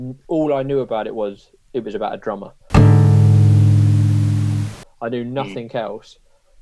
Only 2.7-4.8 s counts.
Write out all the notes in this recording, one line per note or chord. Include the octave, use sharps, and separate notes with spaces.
G#2 D3